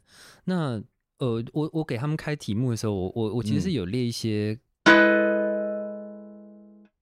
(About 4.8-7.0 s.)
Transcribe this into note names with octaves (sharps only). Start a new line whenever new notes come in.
G#3 E4 A4 B4 D#5